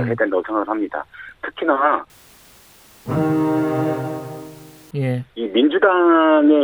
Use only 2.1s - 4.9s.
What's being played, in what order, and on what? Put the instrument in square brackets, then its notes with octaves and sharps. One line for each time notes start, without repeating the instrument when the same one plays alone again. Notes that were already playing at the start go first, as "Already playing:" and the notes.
[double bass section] C3 D#3